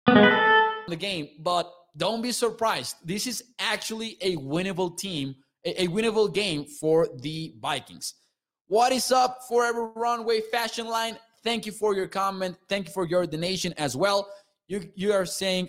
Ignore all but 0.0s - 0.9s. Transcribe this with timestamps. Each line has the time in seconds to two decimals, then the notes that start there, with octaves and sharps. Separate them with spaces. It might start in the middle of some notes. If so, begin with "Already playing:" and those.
0.08 B3
0.16 G#3
0.23 B4
0.31 A4